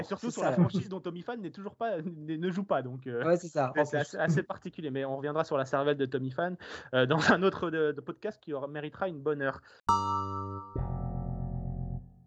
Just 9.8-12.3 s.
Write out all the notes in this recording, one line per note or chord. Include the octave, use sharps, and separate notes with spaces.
G2 A#5 D6 E6
F1 B2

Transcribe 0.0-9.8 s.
Et surtout sur ça. la franchise dont Tommy Fan n'est toujours pas, ne joue pas. Donc, euh, ouais, c'est ça. C'est assez, assez, particulier. Mais on reviendra sur la cervelle de Tommy Fan euh, dans un autre de, de podcast qui aura, méritera une bonne heure.